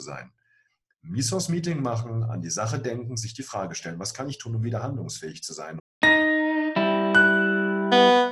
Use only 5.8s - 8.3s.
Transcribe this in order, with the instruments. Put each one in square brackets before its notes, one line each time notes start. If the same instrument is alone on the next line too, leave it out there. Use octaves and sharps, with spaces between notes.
[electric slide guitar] D#4 [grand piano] A#6
[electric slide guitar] G3 E4
[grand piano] F#6
[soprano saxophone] B3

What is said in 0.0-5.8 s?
sein? Misos-Meeting machen, an die Sache denken, sich die Frage stellen, was kann ich tun, um wieder handlungsfähig zu sein?